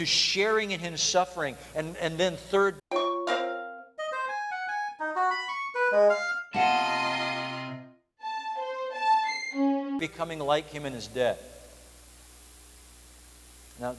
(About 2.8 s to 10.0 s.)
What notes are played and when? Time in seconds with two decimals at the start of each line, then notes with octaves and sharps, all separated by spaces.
2.91 F4 C#5 G5 C#6
3.27 C4 A#4 F5
3.98 D#5
4.12 C5
4.29 G#5
4.51 F#5
4.68 G#5
5.00 D#4
5.16 F#4
5.30 B5
5.48 C#6
5.75 B4
5.92 G#3
6.10 F5
6.54 C3 A#3 F4 D#5 F#5 A5 C6
8.22 A5
8.58 C5
8.94 A5
9.27 C7
9.55 C#4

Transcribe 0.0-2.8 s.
to sharing in his suffering, and, and then third,